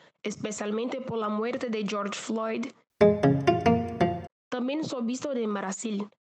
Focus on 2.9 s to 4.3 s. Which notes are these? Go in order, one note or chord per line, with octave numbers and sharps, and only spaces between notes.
G#3
C#3
F4
A#3
F3